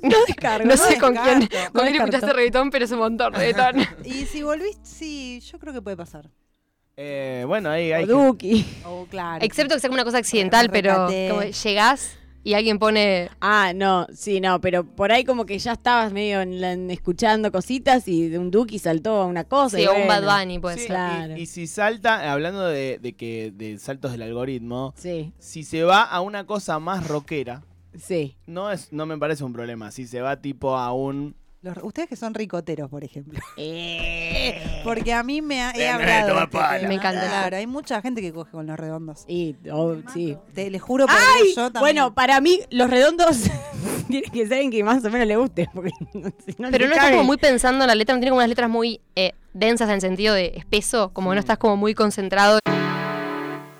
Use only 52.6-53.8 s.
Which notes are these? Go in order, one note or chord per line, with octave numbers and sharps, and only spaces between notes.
D3 F#3 E4 G#4